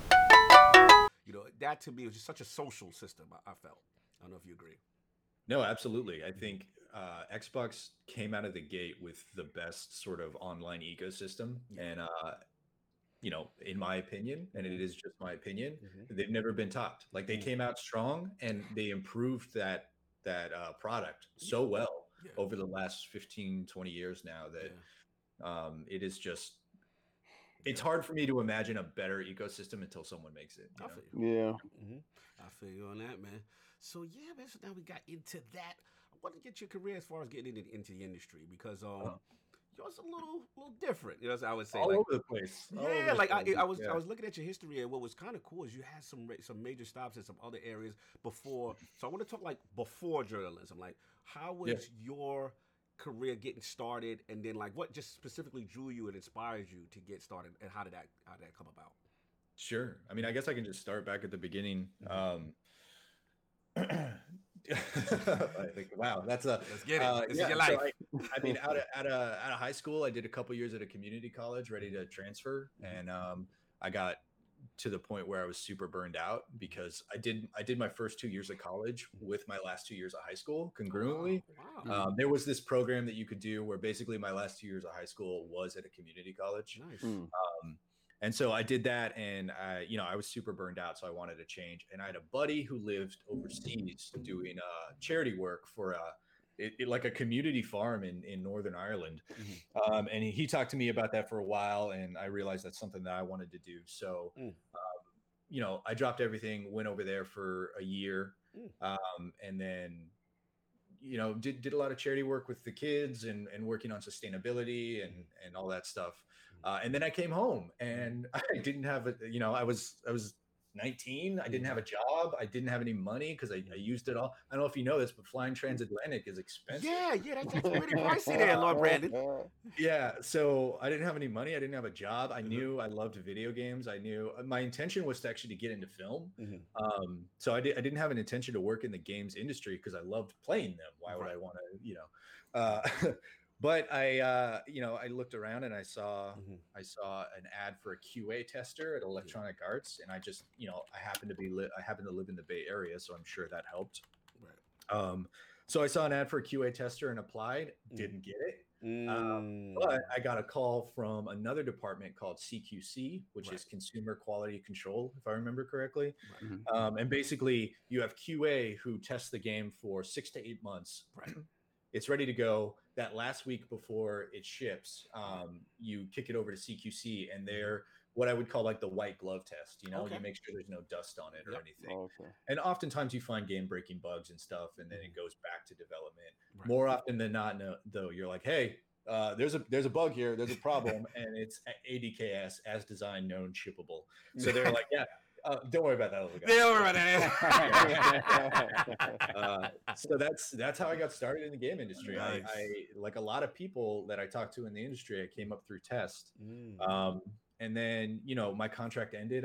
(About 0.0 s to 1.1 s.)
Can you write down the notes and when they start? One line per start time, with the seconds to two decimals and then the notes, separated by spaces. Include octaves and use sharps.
0.11 F#5
0.30 A4 B5
0.50 D5 F#5 B5
0.74 E3 F#4
0.89 G#4 B5